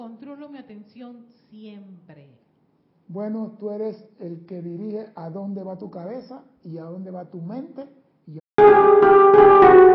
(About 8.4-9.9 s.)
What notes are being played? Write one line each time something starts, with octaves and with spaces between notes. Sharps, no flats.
G#4
G4
G4
G#4
G4
F#4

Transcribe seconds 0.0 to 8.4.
controlo mi atención siempre? Bueno, tú eres el que dirige a dónde va tu cabeza y a dónde va tu mente y